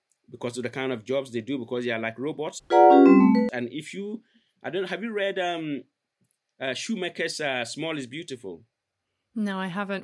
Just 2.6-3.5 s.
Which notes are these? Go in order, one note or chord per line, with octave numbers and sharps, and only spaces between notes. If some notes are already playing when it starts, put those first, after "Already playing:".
F4 G#4 B4 D5 F#5 A#5
C#4 F4 G4 B4
G3 C4
A3
B4